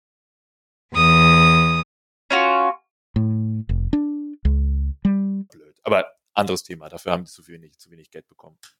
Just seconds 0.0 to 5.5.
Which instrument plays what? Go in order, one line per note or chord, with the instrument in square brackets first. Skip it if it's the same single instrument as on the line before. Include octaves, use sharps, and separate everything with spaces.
[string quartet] E2 D#6
[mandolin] C#4 F4 F#4
[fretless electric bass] A2
F1
D4
C#2
G3